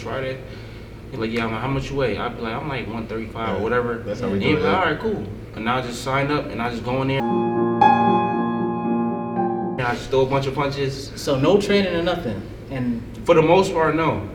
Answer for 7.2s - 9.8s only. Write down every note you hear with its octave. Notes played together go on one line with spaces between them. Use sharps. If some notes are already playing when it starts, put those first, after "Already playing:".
Already playing: A#2 G#5
F3
A#2
A#2 G#5
F3
A#2
F3
A#2
A#2
F3 G5
F3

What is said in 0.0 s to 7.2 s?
Friday? He's like, yeah. I'm like, how much you weigh? I'd be like, I'm like 135 Yeah, or whatever. that's how we and do it, like, all right, cool. And now I just sign up and I just go in there.